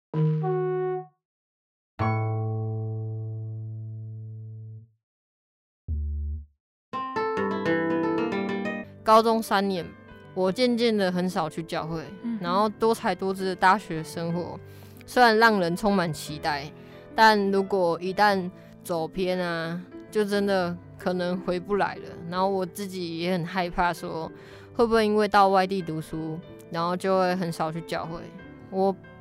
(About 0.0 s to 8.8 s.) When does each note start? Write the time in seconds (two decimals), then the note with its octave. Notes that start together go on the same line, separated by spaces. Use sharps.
0.14 D#3
0.43 F#4
1.99 A2 C#6
5.88 D2
6.93 C4
7.16 A4
7.37 G2
7.51 E4
7.66 E3
7.90 B3
8.03 A4
8.18 A#3
8.32 G3
8.49 G3
8.65 D#5